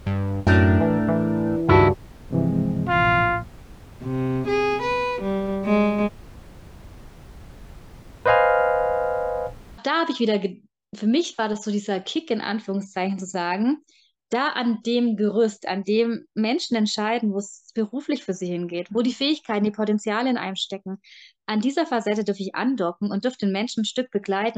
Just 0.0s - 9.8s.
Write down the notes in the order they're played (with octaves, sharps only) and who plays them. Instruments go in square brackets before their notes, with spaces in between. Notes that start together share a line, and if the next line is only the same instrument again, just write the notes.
[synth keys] G2
[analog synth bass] F#2 [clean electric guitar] A2 A3 [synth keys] D4 A#4
[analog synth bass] E3
E3
[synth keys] C#2 [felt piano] G2 F#4 A5 [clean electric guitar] D#3 E4
[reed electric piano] G2 C3 E3 [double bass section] F3 G#3 C4
[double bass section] A#1 A2 [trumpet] F4
[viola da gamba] C3
G#4
B4
G3
G#3
[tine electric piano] B4 C5 D#5 F5 G#5 F6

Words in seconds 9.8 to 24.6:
da habe ich wieder, für mich war das so dieser Kick in Anführungszeichen zu sagen, da an dem Gerüst, an dem Menschen entscheiden, wo es beruflich für sie hingeht, wo die Fähigkeiten, die Potenziale in einem stecken, an dieser Facette dürfe ich andocken und dürfte den Menschen ein Stück begleiten